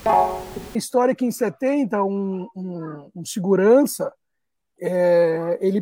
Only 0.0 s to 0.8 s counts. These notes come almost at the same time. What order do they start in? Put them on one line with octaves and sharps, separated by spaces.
A3 G#4 F#3